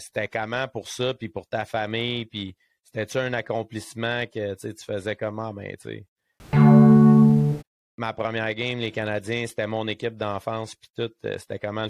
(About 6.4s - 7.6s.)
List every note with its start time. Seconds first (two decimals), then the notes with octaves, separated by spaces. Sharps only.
6.53 D3 A3 F#4